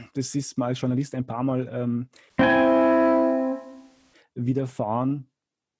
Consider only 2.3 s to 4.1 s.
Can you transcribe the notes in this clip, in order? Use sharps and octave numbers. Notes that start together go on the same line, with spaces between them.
C4 E4 G5 G#5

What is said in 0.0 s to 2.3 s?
das ist mal Journalist ein paar Mal ähm,